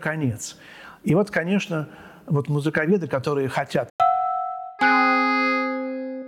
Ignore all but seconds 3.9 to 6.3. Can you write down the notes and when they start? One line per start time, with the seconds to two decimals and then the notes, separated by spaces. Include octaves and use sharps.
4.00 F5 F#5 E6
4.81 C4 G#4 G#5 D#6 F#6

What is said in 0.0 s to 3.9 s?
конец. И вот, конечно, вот музыковеды, которые хотят,